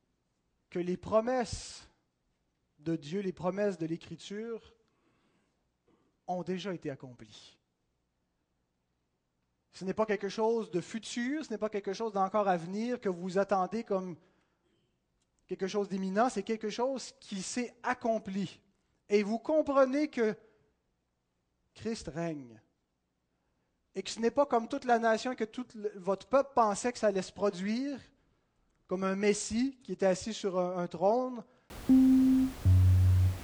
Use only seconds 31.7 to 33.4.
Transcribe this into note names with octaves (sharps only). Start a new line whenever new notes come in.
C4
F#2